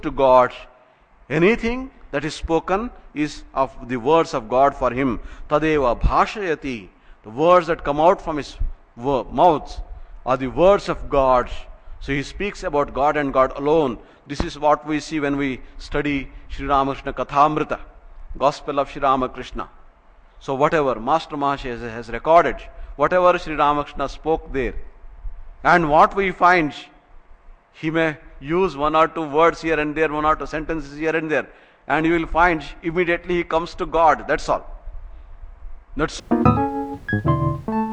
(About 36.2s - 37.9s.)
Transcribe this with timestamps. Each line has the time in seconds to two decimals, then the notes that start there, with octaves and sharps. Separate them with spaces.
36.31 A#3 B3 D#4 F4
36.45 D#2 A2 A3 B3 D#6 E6
36.57 C#4 A4 G#5
37.09 G#2 G#6
37.24 E2 B2 D3 E4 D5 C6
37.68 A3 A5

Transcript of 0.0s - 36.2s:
to God. Anything that is spoken is of the words of God for him. Tadeva bhashayati. The words that come out from his mouth are the words of God. So he speaks about God and God alone. This is what we see when we study Sri Ramakrishna Kathamrita, Gospel of Sri Ramakrishna. So whatever Master Mahasaya has recorded, whatever Sri Ramakrishna spoke there, and what we find, he may use one or two words here and there, one or two sentences here and there, and you will find immediately he comes to God. That's all. That's